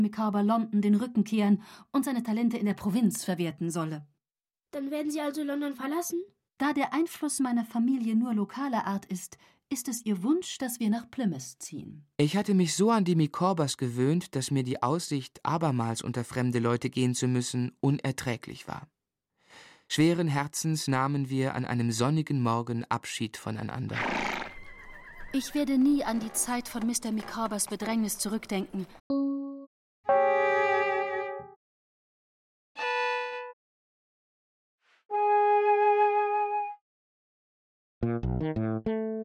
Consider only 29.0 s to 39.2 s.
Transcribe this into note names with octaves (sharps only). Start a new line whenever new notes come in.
C#4
G4 G#4 C#5 G5
B4 A5
G#4 G#5
A#2
B1
D#3
A2
A3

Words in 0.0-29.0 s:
Micawber London den Rücken kehren und seine Talente in der Provinz verwerten solle. Dann werden Sie also London verlassen? Da der Einfluss meiner Familie nur lokaler Art ist, ist es ihr Wunsch, dass wir nach Plymouth ziehen. Ich hatte mich so an die Micawbers gewöhnt, dass mir die Aussicht, abermals unter fremde Leute gehen zu müssen, unerträglich war. Schweren Herzens nahmen wir an einem sonnigen Morgen Abschied voneinander. Ich werde nie an die Zeit von Mr. Micawbers Bedrängnis zurückdenken,